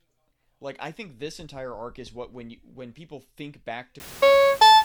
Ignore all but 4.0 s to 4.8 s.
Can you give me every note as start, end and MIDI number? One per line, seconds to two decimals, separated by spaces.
4.22 4.52 73
4.61 4.79 81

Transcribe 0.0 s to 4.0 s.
like I think this entire arc is what when you when people think back to